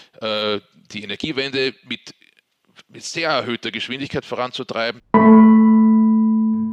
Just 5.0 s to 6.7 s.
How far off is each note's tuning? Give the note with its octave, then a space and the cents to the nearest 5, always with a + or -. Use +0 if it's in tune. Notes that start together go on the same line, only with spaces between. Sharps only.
A3 +0 B5 +0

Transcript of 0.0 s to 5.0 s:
äh, die Energiewende mit mit sehr erhöhter Geschwindigkeit voranzutreiben.